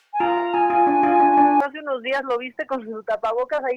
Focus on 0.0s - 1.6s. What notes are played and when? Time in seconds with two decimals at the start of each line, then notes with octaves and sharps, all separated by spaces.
0.13 G#5
0.20 F4 A#5
0.37 F5
0.54 F4 G#5
0.70 F4
0.87 D4
1.03 F4
1.20 D4
1.37 D4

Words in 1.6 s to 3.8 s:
hace unos días, lo viste con su tapabocas ahí